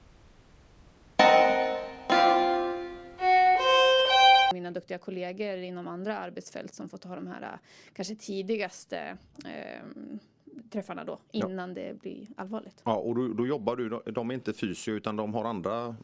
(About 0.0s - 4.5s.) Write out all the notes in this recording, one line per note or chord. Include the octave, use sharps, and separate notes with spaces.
C4 A#4 D#5 F#5 A5
C4 F4 G4
F#4
C5
G5